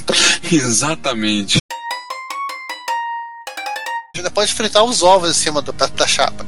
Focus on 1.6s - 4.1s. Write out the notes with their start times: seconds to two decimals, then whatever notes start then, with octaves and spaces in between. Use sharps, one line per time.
1.71 A#5
1.91 B5
2.10 C6
2.30 C#6
2.49 C6
2.69 B5
2.88 A#5
3.47 G#5
3.57 G5
3.66 G#5
3.76 A5
3.86 A#5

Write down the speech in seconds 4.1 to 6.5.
Ainda pode fritar os ovos em cima do- da, da chapa.